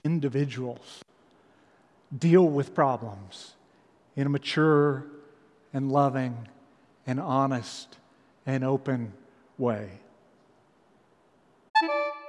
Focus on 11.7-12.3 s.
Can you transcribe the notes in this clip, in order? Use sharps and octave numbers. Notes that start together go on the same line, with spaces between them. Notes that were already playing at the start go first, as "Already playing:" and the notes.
A5
E4
D5